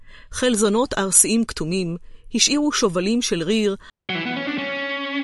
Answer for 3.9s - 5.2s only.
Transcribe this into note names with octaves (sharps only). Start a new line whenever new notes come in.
F#3
E3
B3
C#4
D4
C#4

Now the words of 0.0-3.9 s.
חלזונות ארסיים כתומים השאירו שובלים של ריר